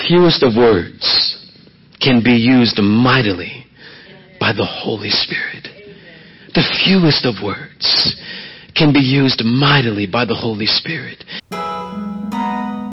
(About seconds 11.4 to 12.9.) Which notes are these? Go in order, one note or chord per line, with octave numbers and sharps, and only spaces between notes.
F#3 G#4 B4 E5
G#3
A#3
G#3 B3 B4 D#5 F#5 A#5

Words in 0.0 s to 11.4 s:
fewest of words can be used mightily by the Holy Spirit. The fewest of words can be used mightily by the Holy Spirit.